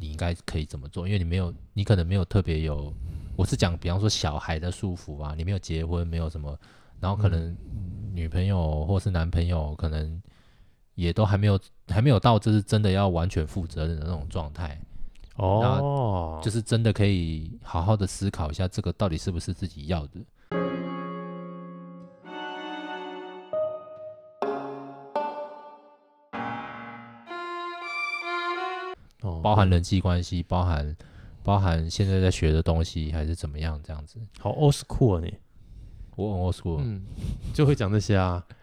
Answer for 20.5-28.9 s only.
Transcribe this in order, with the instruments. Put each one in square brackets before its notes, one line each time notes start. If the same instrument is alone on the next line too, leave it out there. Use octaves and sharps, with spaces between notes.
[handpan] F3 [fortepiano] C4 C#4 G#4
[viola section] F#3 D4 D#4 F#5 A5
[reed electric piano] D#5
[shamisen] C#3
D4
[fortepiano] C#2 A#2
[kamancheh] F4
D6
F4
F#4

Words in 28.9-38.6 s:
哦，包含人际关系，包含包含现在在学的东西，还是怎么样？这样子，好 old school 啊你，我很 old school，嗯，就会讲这些啊。